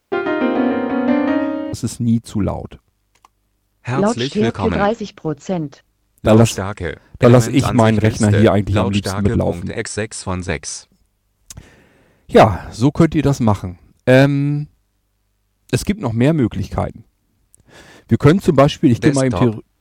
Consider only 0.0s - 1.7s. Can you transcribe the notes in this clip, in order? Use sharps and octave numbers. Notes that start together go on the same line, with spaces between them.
F4 G4
D#4 F4
A#3 C4
B3 C#4
A#3 C4
B3 C#4
C4 D4
C#4 D#4